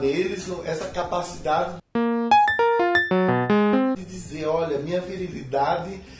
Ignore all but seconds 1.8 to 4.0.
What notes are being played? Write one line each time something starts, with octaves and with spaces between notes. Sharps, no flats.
A#3
G#5
A6
A#4
F4
A6
F#3
B2
G#3
C4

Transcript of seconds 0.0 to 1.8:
neles essa capacidade